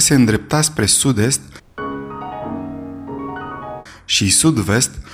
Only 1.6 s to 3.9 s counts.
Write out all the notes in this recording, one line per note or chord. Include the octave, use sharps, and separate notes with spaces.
C#2 C#3 G#3 C#6 F#6
A#5 D#6
F#5 A#5
D#5 G#5
F#2 D#3 A#3
D#2 C#3 G#3 A#5
C#6
F#5 A#5
F#6
A#5 D#6
C#6 F#6
D#5 G#5